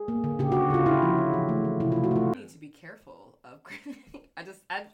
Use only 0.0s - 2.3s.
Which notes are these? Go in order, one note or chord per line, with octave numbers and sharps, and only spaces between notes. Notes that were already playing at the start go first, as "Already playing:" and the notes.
Already playing: G#4
A#3
D3
C#3 G4
C#3 F#4
C#3 F4
C#3 E4
F3
F3
E3
A3
E3
C3 E4
A3 F4
F#4
A3 F4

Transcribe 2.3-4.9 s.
need to be careful of. I just I